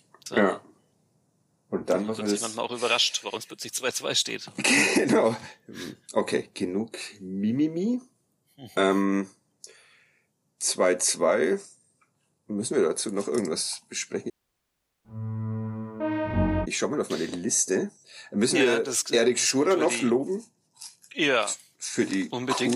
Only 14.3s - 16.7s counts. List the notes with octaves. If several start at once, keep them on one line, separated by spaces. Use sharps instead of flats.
A2
D#4
F#1 F2